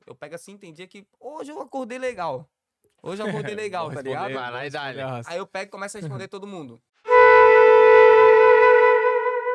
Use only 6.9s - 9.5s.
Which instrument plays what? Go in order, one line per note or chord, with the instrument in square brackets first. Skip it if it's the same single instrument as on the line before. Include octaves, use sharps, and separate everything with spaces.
[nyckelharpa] A4 [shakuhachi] B4